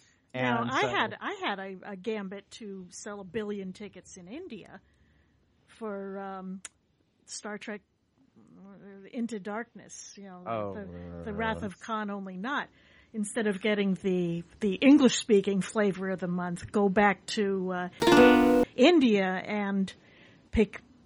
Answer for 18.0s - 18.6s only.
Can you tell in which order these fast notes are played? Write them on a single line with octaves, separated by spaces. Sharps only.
A#4 F4 D4 B3